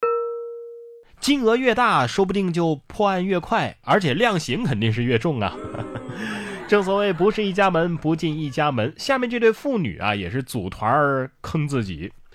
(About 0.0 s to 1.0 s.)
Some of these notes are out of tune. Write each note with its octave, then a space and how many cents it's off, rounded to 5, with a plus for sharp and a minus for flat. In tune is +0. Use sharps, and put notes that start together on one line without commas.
A#4 +10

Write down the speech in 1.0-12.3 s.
金额越大，说不定就破案越快，而且量刑肯定是越重啊。正所谓不是一家门不进一家门，下面这对父女啊，也是组团坑自己，